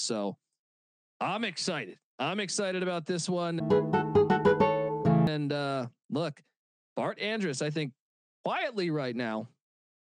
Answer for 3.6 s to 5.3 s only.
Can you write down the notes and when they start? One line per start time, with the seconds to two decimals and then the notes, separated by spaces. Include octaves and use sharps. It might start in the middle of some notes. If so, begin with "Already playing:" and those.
Already playing: D#3 A3 E4
3.70 G#4 B4
3.93 F#4 A4
4.15 G#4
4.30 F#4 A4
4.45 G#4 B4
4.60 A4 C#5
5.05 C#3 E3 A3 E4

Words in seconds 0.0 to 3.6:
So I'm excited. I'm excited about this one.